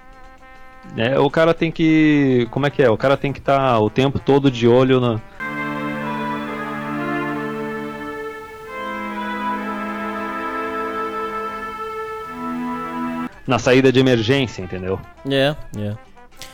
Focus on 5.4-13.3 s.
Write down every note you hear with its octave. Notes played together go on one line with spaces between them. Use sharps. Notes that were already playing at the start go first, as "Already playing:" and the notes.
Already playing: D3 A3 D4 C5
B4
G#4
F4
A4
G#3 C4 E4 C5
B4
A4
E3 B3 E4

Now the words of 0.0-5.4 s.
É, o cara tem que. Como é que é? O cara tem que estar tá o tempo todo de olho na